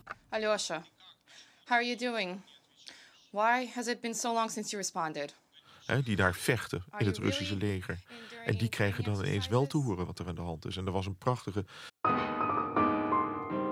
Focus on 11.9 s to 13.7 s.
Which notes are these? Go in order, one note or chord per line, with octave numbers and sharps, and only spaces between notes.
D#2 D#3 G#3 B3 D#4 D#6
D#6
D6
D#6
D#2 D#3 G#3 B3 D#4 D6
C6
D#3 G3 C4